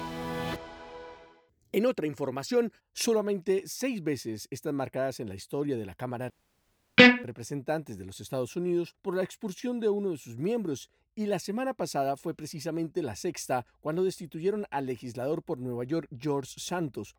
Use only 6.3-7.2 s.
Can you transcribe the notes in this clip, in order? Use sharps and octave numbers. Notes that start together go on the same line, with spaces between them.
B3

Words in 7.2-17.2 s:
Representantes de los Estados Unidos por la expulsión de uno de sus miembros y la semana pasada fue precisamente la sexta cuando destituyeron al legislador por Nueva York George Santos,